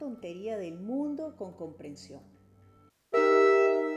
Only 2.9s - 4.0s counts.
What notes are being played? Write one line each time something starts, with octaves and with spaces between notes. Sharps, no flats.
D#4 G4 A#4 E5